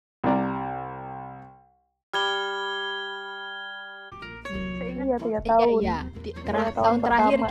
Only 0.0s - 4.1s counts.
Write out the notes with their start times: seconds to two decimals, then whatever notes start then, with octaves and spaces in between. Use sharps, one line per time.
0.24 C2 C3 D5 A#5
2.13 G3 F6 G#6 G7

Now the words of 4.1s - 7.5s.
Hmm. Seingat Iya tiga Iya, tahun. iya. Tiga tera- tahun tahun terakhir pertama